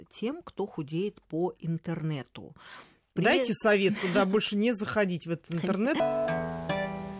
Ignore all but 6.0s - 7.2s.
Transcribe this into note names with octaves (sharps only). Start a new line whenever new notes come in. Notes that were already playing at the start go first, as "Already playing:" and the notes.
Already playing: D3 B3 E5
E2
G3 D5